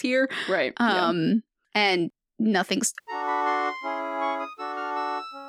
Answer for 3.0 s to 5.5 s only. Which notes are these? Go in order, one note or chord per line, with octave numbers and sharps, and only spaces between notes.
D4 F#4 A4 A#5
B5
C6
C#4 E4 G#4
C#6
D#6
D4 F#4 A4 E6
F6
E6
C#4